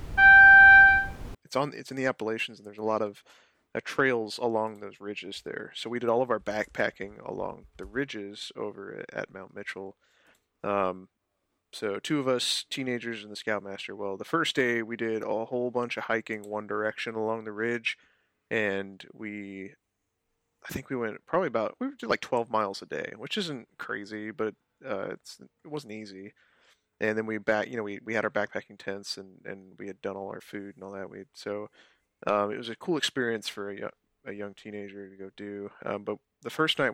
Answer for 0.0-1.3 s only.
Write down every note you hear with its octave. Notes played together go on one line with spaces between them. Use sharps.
G5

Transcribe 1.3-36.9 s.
it's on it's in the Appalachians, and there's a lot of uh, trails along those ridges there. So we did all of our backpacking along the ridges over at, Mount Mitchell. Um, so two of us, teenagers, and the scoutmaster. Well, the first day we did a whole bunch of hiking one direction along the ridge, and we, I think we went probably about we did like 12 miles a day, which isn't crazy, but uh, it's it wasn't easy. And then we back, you know, we, we had our backpacking tents and, and we had done all our food and all that. We so um, it was a cool experience for a, a young teenager to go do. Um, but the first night